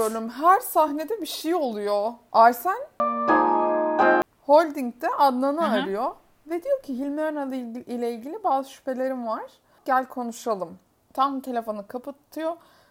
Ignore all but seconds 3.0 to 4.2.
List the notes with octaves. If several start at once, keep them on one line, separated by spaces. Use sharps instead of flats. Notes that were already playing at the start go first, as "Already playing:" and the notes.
Already playing: A#3 D5
F3 G#3 D#4 G#5
G#3 C4 F4 G5